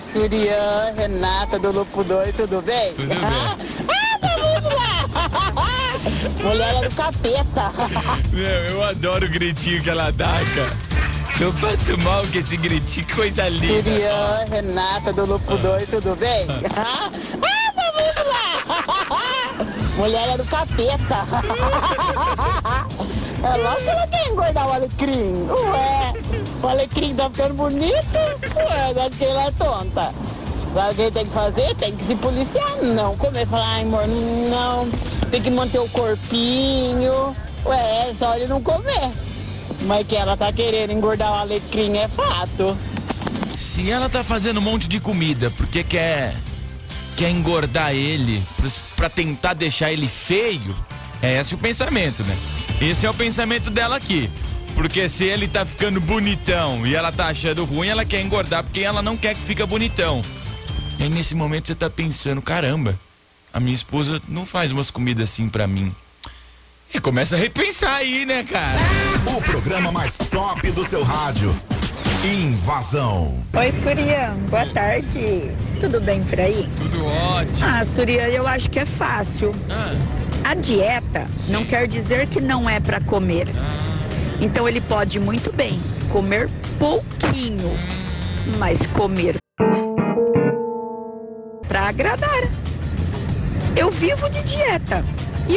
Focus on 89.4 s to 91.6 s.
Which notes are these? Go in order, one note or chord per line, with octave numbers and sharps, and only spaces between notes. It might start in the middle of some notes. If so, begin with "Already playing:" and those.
E3 G3 A3 A#3 D#4 G#4
E3 G3 A#3 D#4 G#4
A#3
C#3 F3 G#3 B3 D4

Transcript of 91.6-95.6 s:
para agradar. Eu vivo de dieta e